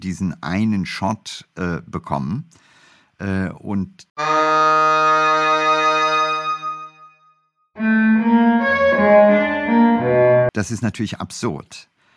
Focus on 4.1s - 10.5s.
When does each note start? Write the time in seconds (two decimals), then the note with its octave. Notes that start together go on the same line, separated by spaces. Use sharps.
4.19 D#3 D#6
7.77 A3
8.19 A#3
8.62 C#5
8.96 G#3
9.31 D4
9.66 A#3
9.99 B2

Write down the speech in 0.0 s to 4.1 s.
diesen einen Shot äh, bekommen. Äh, und